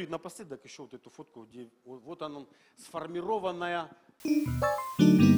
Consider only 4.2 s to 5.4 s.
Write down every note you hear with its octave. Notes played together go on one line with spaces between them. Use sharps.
D4 D#4
D#2 B2
C5 D5 G#5 C#6 E6 A6
C6
D3 F#3 A3 D4 D#4 A4
G2 D3 G3 A#3 B3 D#4